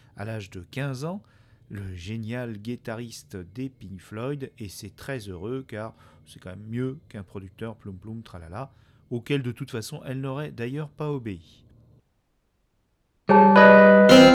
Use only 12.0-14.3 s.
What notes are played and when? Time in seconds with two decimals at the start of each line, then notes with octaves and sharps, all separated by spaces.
13.29 G3 G#4 C#5 A5
13.56 B4 D5 D#5
14.09 E2 C4 F4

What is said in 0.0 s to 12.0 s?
à l'âge de 15 ans, le génial guitariste des Pink Floyd, et c'est très heureux car c'est quand même mieux qu'un producteur plum plum tralala, auquel de toute façon elle n'aurait d'ailleurs pas obéi.